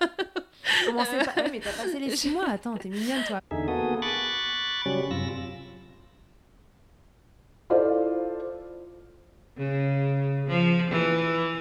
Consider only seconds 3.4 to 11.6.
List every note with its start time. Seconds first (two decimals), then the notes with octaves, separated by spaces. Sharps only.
3.51 E2 D3 D#4 G#4 E5
3.68 A#3 B3 F#4 G#4 A4 D#6
4.02 B5 C#6 D6 F#6 A6
4.86 C#3 F#3 G3 C#4
5.11 F#2 C3 F4 E6 A#6
7.70 E4 F4 A4 C5 D5 F5
9.58 C#3
10.47 F3
10.91 E3